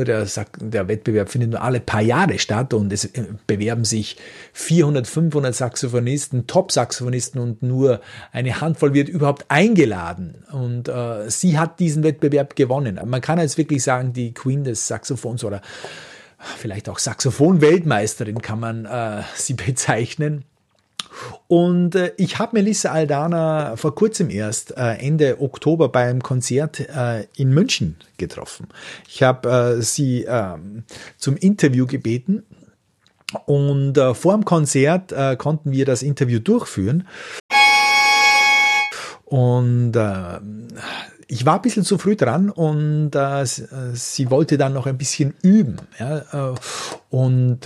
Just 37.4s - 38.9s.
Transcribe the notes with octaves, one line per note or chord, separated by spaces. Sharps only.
G#5 C#6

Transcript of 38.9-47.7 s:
Und äh, ich war ein bisschen zu früh dran und äh, sie wollte dann noch ein bisschen üben. Ja, äh, und